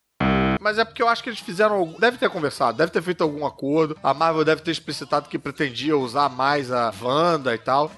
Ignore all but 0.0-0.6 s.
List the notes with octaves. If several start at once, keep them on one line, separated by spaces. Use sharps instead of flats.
C2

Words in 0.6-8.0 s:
Mas é porque eu acho que eles fizeram. Deve ter conversado, deve ter feito algum acordo. A Marvel deve ter explicitado que pretendia usar mais a Wanda e tal.